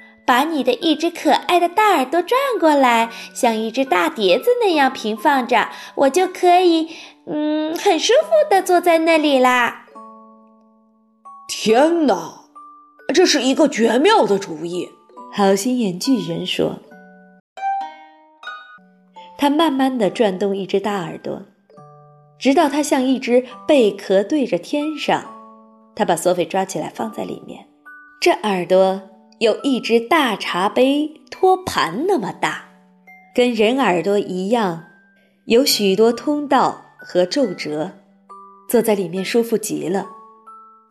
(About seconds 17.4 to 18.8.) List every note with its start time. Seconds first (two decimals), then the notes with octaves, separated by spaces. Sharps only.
17.57 G5
17.81 D#4
18.43 D#6 F#6